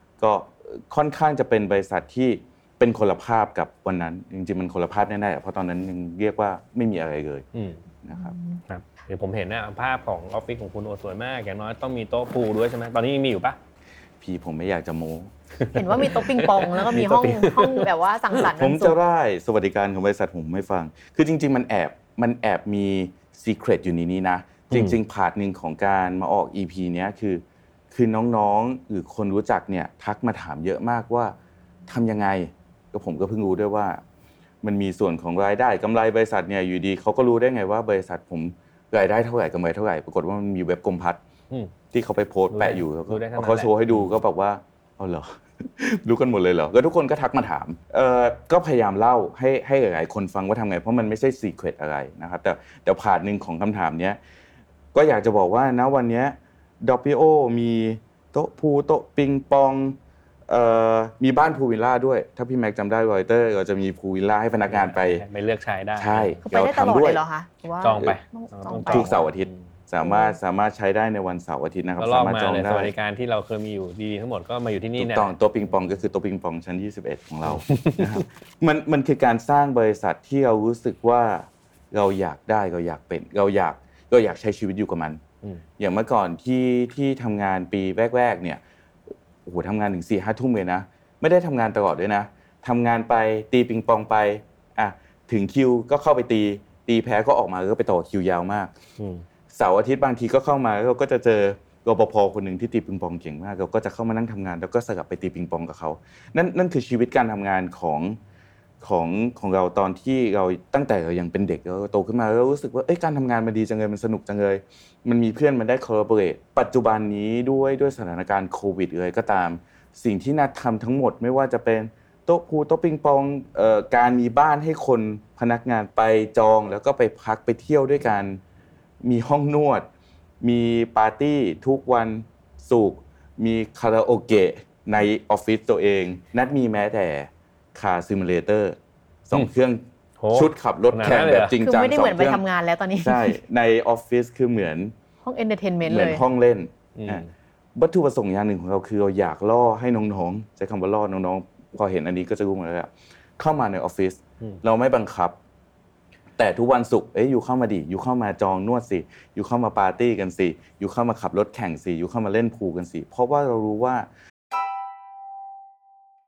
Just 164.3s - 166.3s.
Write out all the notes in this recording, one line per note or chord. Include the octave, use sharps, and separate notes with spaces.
G5 B5 E6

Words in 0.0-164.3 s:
ก็ค่อนข้างจะเป็นบริษัทที่เป็นคนละภาพกับวันนั้น จริงๆมันคนละภาพแน่ๆเพราะตอนนั้นยังเรียกว่าไม่มีอะไรเลยอืมนะครับครับเดี๋ยวผมเห็นนะภาพของออฟฟิศของคุณโอสวยมากอย่างน้อยต้องมีโต๊ะพูลด้วยใช่ไหมตอนนี้ยังมีอยู่ปะพี่ผมไม่อยากจะโม้เห็นว่ามีโต๊ะปิงปองแล้วก็มีมีห้องโต๊ะปิงห้องแบบว่าสังสรรค์ทุกวันศุกร์ได้สวัสดิการของบริษัทผมไม่ฟังคือจริง ๆ มันแอบมันแอบมี secret อยู่ในนี้นะ จริงๆ part หนึ่งของการมาออก EP เนี้ยคือ คือน้องๆหรือคนรู้จักเนี่ยทักมาถามเยอะมากว่าทำยังไงก็ผมก็เพิ่งรู้ด้วยว่ามันมีส่วนของรายได้กำไรบริษัทเนี่ยอยู่ดีเขาก็รู้ได้ไงว่าบริษัทผมรายได้เท่าไหร่กำไรเท่าไหร่ปรากฏว่ามันมีเว็บกรมพัฒน์อืม ที่เขาไปโพสต์แปะอยู่แล้วก็รู้ได้ทั้งนั้นเขาโชว์ให้ดูก็แบบว่าเอาเหรอรู้กันหมดเลยเหรอก็ทุกคนก็ทักมาถามเออก็พยายามเล่าให้ให้หลายๆคนฟังว่าทำไง เพราะมันไม่ใช่สีเครตอะไรนะครับ แต่แต่ผ่านหนึ่งของคำถามเนี้ยก็อยากจะบอกว่านะวันเนี้ย ดอป o มีโต๊ะพูโต๊ะปิงปองเอ่อมีบ้านพูลวิลล่าด้วย ถ้าพี่แม็กจำได้รอยเตอร์เราจะมีพูลวิลล่าให้พนักงานไปไปเลือกใช้ได้ ใช่คือไปได้ตลอดเลยเหรอคะหรือว่าจองไปจองไปทุกเสาร์อาทิตย์ สามารถสามารถใช้ได้ในวันเสาร์อาทิตย์นะครับแล้วรอบสามารถมาจองเลยได้สวัสดิการที่เราเคยมีอยู่ดีๆทั้งหมดก็มาอยู่ที่นี่ถูกเนี่ยต้องโต๊ะปิงปองก็คือโต๊ะปิงปองชั้น 21 ของเรา นะครับมันมันคือการสร้างบริษัทที่เรารู้สึกว่าเราอยากได้เราอยากเป็นเราอยากเราอยากใช้ชีวิตอยู่กับมันอืมอย่างเมื่อก่อนที่ที่ทำงานปีแรก ๆ เนี่ยโอ้โหทำงานถึงสี่ห้าทุ่มเลยนะไม่ได้ทำงานตลอดด้วยนะทำงานไปตีปิงปองไปอะถึงคิวก็เข้าไปตีตีแพ้ก็ออกมาแล้วก็ไปต่อคิวยาวมากอืมเสาร์อาทิตย์บางทีก็เข้ามาเราก็จะเจอรปภคนหนึ่งที่ตีปิงปองเก่งมากเราก็จะเข้ามานั่งทำงาน แล้วก็สลับไปตีปิงปองกับเขานั่นนั่นคือชีวิตการทำงานของของของเราตอนที่เราตั้งแต่เรายังเป็นเด็กเราโตขึ้นมาแล้วรู้สึกว่าเอ้ยการทำงานมันดีจังเลยมันสนุกจังเลย มันมีเพื่อนมันได้ collaborate ปัจจุบันนี้ด้วยด้วยสถานการณ์โควิดเลยก็ตาม สิ่งที่นัดทำทั้งหมดไม่ว่าจะเป็นโต๊ะพูโต๊ะปิงปองเอ่อการมีบ้านให้คนพนักงานไปจองแล้วก็ไปพักไปเที่ยวด้วยกันมีห้องนวดมีปาร์ตี้ทุกวันศุกร์มีคาราโอเกะในออฟฟิศตัวเองนัดมีแม้แต่คาซิมูเลเตอร์สองอืมเครื่องโหชุดขับรถขนาดแข่งนั้นเลยแบเหรบอจริงคือจังไม่ได้สอเหมืองนเคไปรื่องทำงานแล้วตอนนี้ ใช่ในออฟฟิศคือเหมือน ห้อง entertainment เหมืเลอนยห้องเล่น อืมอะวัตถุประสงค์อย่างหนึ่งของเราคือเราอยากล่อให้น้องๆใช้คำว่าล่อน้องๆ พอเห็นอันนี้ก็จะรู้หมดแล้วอะเข้ามาในออฟฟิศอืมเราไม่บังคับแต่ทุกวันศุกร์เอ้ยอยู่เข้ามาดิอยู่เข้ามาจองนวดสิอยู่เข้ามาปาร์ตี้กันสิอยู่เข้ามาขับรถแข่งสิอยู่เข้ามาเล่นพูลกันสิเพราะว่าเรารู้ว่า